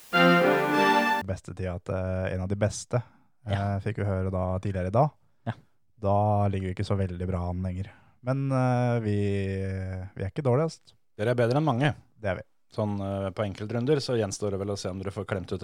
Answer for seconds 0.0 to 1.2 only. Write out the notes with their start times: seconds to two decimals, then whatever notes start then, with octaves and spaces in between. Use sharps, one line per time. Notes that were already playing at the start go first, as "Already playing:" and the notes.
0.13 F3 C4 F5
0.42 D3 G3 D4
0.71 G3 A#3 D4 A5